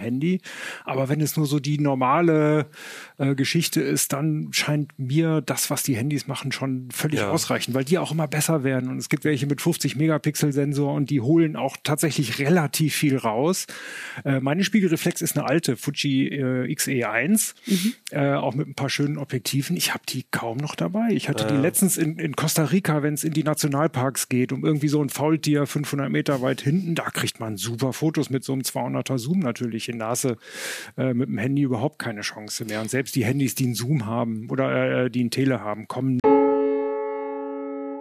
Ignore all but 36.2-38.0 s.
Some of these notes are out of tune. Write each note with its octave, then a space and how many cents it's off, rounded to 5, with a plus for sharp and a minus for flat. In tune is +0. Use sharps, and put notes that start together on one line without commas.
C#4 +0 A4 -40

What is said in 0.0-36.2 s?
Handy. Aber wenn es nur so die normale äh, Geschichte ist, dann scheint mir das, was die Handys machen, schon völlig Ja. ausreichend, weil die auch immer besser werden. Und es gibt welche mit 50 Megapixel Sensor und die holen auch tatsächlich relativ viel raus. Äh, meine Spiegelreflex ist eine alte Fuji äh, XE1, äh, auch mit ein paar schönen Objektiven. Ich habe die kaum noch dabei. Ich hatte die letztens in, in Costa Rica, wenn es in die Nationalparks geht, um irgendwie so ein Faultier 500 Meter weit hinten, da kriegt man super Fotos mit so einem 200er Zoom natürlich in Nase äh, mit dem Handy überhaupt keine Chance mehr. Und selbst die Handys, die einen Zoom haben oder äh, die einen Tele haben, kommen